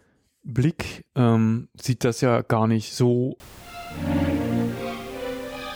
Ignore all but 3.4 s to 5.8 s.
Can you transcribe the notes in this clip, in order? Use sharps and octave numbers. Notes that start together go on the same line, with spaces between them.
F5 E6
F2 D#3 A#3 C#4 D4
A#2 F3 A#3
G4 C5 F5 C#6 D#6
C4 B4 D5
D5 G5 G#5 D#6 A6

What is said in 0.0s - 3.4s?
Blick ähm, sieht das ja gar nicht so